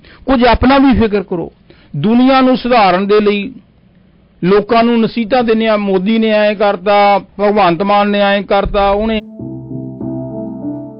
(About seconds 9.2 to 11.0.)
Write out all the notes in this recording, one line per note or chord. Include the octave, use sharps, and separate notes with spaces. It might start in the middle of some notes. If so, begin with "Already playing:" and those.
Already playing: A3
C2
C3
C2
A3
D4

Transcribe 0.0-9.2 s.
ਕੁਝ ਆਪਣਾ ਵੀ ਫਿਕਰ ਕਰੋ। ਦੁਨੀਆ ਨੂੰ ਸੁਧਾਰਨ ਦੇ ਲਈ ਲੋਕਾਂ ਨੂੰ ਨਸੀਹਤਾਂ ਦਿੰਦੇ ਆ, ਮੋਦੀ ਨੇ ਐਂ ਕਰਤਾ, ਭਗਵੰਤ ਮਾਨ ਨੇ ਐਂ ਕਰਤਾ, ਉਹਨੇ